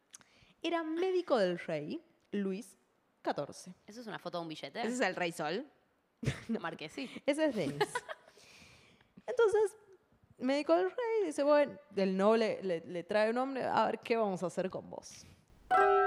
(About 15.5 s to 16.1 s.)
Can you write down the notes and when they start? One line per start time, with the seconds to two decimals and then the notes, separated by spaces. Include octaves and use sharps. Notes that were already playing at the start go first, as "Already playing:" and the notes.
15.71 F#5
15.74 E5
15.77 G4
15.80 D#5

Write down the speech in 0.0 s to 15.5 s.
era médico del rey Luis XIV. ¿Eso es una foto de un billete? Ese es el Rey Sol. Marqué sí. Ese es Denis. Entonces, médico del rey dice, bueno, del noble le, le trae un hombre, a ver, ¿qué vamos a hacer con vos?